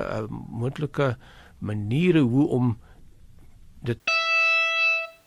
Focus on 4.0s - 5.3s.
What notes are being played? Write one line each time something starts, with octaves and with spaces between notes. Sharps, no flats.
E5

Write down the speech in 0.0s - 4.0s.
uh, moontlike maniere hoe om dit